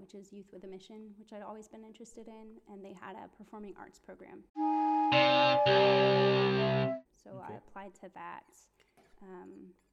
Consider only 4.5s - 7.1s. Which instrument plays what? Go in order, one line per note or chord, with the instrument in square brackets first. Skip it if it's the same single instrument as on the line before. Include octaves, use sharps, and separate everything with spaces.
[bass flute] D#4 [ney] G#5
[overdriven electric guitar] C3 [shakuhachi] D5
[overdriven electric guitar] C2 [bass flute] G4
[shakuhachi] C4 [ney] E5